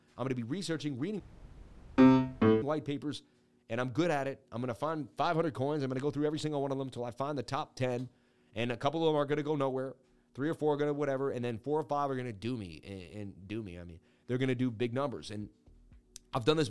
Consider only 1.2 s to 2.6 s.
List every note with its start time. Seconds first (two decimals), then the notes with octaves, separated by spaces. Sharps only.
1.98 C3
2.42 A2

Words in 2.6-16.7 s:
white papers, and I'm good at it. I'm going to find 500 coins. I'm going to go through every single one of them until I find the top 10, and a couple of them are going to go nowhere. Three or four are going to whatever, and then four or five are going to do me and, and do me. I mean, they're going to do big numbers. And I've done this